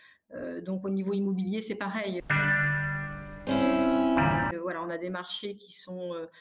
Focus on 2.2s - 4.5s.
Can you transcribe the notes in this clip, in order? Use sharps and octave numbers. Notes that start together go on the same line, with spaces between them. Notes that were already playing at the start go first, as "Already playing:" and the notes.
D3 G3 D4
C4 C#4 E4
G1 E2 A#2 D3 G3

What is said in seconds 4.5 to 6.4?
Euh, voilà, on a des marchés qui sont